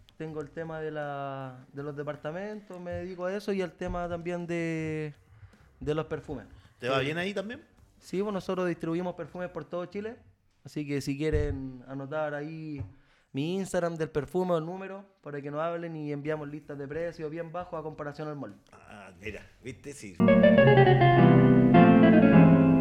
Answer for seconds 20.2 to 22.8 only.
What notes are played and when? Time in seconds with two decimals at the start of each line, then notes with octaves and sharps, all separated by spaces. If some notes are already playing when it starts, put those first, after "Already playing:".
Already playing: A2 F#3 A#3
20.28 C#5
20.43 D5
20.57 C#2 C3 C#5
20.67 G#4
20.77 G4
20.86 F#4
21.01 F4
21.15 C2 C3 E3 G3 B3
21.74 A#2 F3 A3 C4 F4
22.03 E4
22.13 D#4
22.22 C#4
22.32 G2 E3 G#3 C4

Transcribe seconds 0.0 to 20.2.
Tengo el tema de, la, de los departamentos, me dedico a eso y al tema también de, de los perfumes. ¿Te va bien ahí también? Sí, pues nosotros distribuimos perfumes por todo Chile. Así que si quieren anotar ahí mi Instagram del perfume o el número para que nos hablen y enviamos listas de precios bien bajos a comparación al mall. Ah, mira, viste, sí,